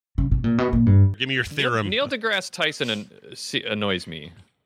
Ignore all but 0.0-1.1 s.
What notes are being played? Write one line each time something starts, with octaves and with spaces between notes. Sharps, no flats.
C#3
B2
A#2
B2
A#2
G2